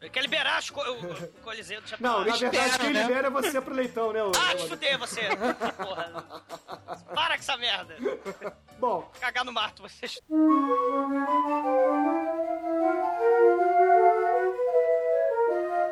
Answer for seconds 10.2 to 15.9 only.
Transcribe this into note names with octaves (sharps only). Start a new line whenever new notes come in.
D#4
C#4 C#6
B4
C#4
C#4
D4 B5
D4 A5
C5 G5
F#5
D4
G5
E4
E4
E5
E4 F5
E4
F4 F#5
F4 A5
G#5
A#4 G5
F#5
F4
F5
F#4 F5
F#4
A4
F#4
B4
B4
F5
B4 E5
B4
C#5
A#4
F4 D#5
F4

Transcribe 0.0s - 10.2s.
Ele quer liberar as co o, Coliseu do Não, na verdade, quem né? libera é você pro leitão, né? ô- Ah, te fuder você! Porra! Para com essa merda! Bom, Cagar no mato, vocês.